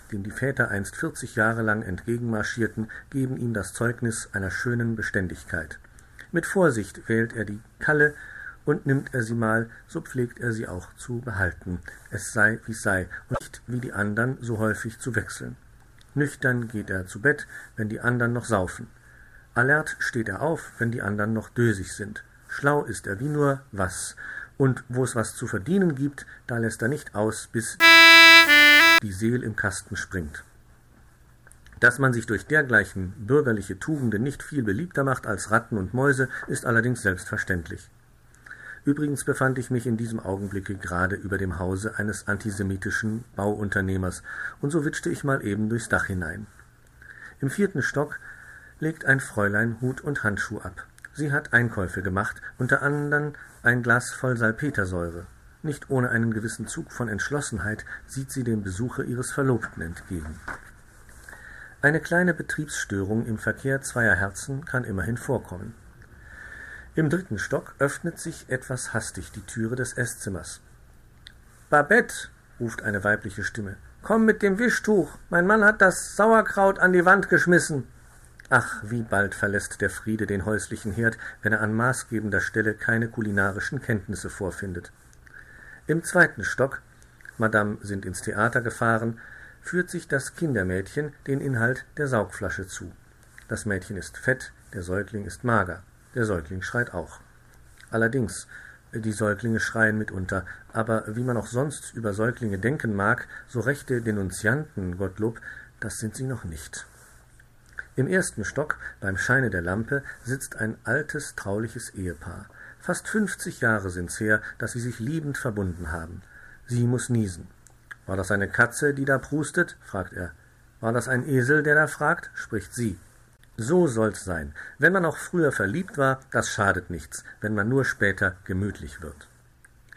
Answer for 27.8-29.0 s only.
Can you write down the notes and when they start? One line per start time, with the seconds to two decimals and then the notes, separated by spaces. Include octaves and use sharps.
27.82 E4
28.47 D4
28.80 E4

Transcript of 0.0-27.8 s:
dem die Väter einst vierzig Jahre lang entgegenmarschierten, geben ihm das Zeugnis einer schönen Beständigkeit. Mit Vorsicht wählt er die Kalle, und nimmt er sie mal, so pflegt er sie auch zu behalten, es sei wie's sei, und nicht wie die andern so häufig zu wechseln. Nüchtern geht er zu Bett, wenn die andern noch saufen. Alert steht er auf, wenn die andern noch dösig sind. Schlau ist er wie nur was, und wo es was zu verdienen gibt, da lässt er nicht aus, bis